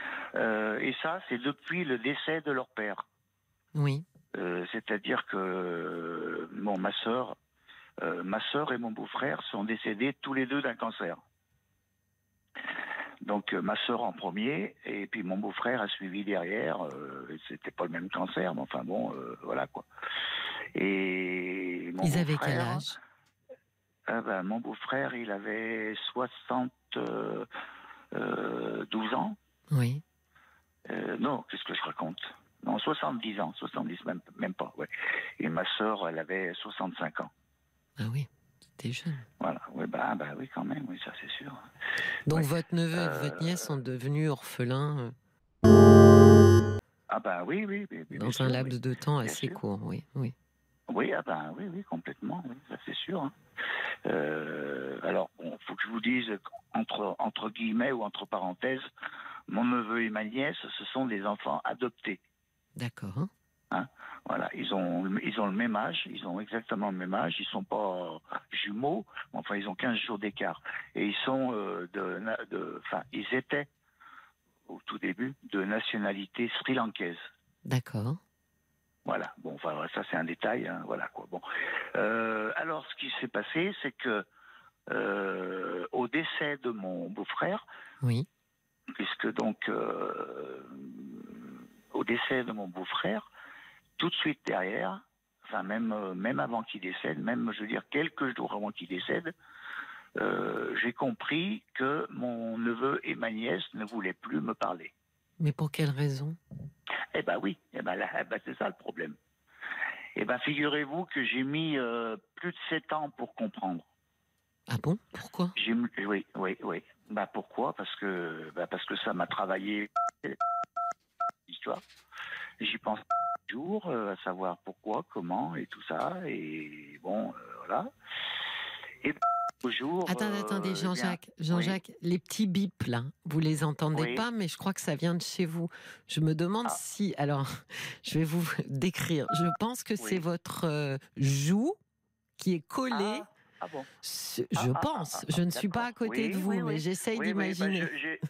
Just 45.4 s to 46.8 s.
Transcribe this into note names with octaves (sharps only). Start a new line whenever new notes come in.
G2 C#3 G#3 A3 F4 G4